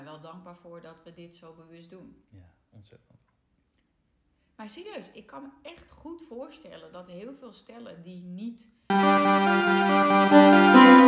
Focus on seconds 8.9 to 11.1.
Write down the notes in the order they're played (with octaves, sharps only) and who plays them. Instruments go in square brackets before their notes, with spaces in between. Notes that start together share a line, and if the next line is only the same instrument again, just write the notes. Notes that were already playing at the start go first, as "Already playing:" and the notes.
Already playing: [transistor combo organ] G3
D4
G3
F4
G3
D4
G3
[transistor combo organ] G3 [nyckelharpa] D4
[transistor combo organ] F4
[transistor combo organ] B3 [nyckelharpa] C4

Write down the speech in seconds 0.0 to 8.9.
wel dankbaar voor dat we dit zo bewust doen. Ja, ontzettend. Maar serieus, ik kan me echt goed voorstellen dat heel veel stellen die niet,